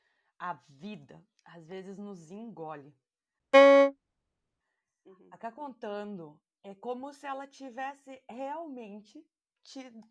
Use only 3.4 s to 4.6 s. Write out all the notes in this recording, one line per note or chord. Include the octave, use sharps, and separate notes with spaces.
C#4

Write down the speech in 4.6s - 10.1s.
Uhum. A Cá contando é como se ela tivesse realmente te,